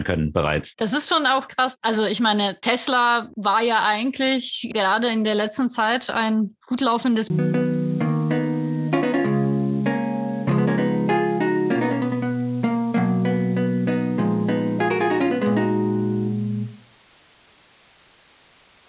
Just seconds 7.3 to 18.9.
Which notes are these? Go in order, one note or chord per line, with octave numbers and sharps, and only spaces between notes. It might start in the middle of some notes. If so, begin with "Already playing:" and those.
Already playing: D#3 F#3
B3
B3
D#3 A#3
B3 D#4
C#4 F4
B3 D#4
C#4 F4
C#3 G#3
A#3 C#4
C#3 F3 G#3 A#3
B3
A#3 C#4
B3 D#4
F4 G#4
D#4 F#4
A#3 C#4 F4
B2
B3 D#4
A#3 C#4
B3
B3
B3
A#3
B2 F#3 A#3
B3
B3
B3 D#4
A#2 F3 G#3
B3 D#4
F4 G#4
F#4 A#4
F4 G#4
D#4 F#4
C#4 F4
B3
A#2 G#3 B3
D#4 F#4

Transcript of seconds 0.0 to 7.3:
können bereits. Das ist schon auch krass. Also ich meine, Tesla war ja eigentlich gerade in der letzten Zeit ein gut laufendes